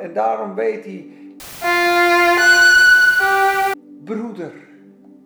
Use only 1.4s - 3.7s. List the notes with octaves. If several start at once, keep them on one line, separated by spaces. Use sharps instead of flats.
F4
F#6
G4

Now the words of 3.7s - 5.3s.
broeder,